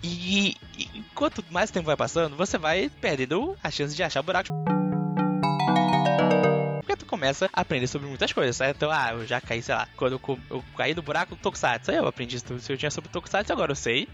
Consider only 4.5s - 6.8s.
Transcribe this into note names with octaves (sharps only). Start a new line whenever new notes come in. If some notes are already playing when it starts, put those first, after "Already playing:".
Already playing: D#3
F#3 D4
D#3
F#3 D4
D3 G#5 B5
F#5 A#5
F#3 B3 D#4
F5 G#5
A#5
D3 F5 G#5
D5 F5
F#3 B3 D#4 B4 D#5
A#4 D5
D3 A#4 D5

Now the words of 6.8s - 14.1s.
porque tu começa a aprender sobre muitas coisas, certo? Então, ah, eu já caí, sei lá, quando eu, eu caí no buraco do Tokusatsu, aí eu aprendi tudo que eu tinha sobre Tokusatsu, agora eu sei.